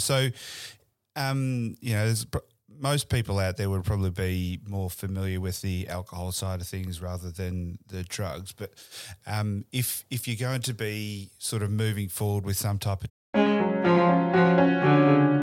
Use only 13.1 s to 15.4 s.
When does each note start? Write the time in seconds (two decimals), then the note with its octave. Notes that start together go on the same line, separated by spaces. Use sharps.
13.34 G#3 C#4
13.60 F#3
13.84 F3 F4
14.09 C#4
14.34 F3 F#4
14.58 C#4
14.82 D3 F#4
15.07 C#3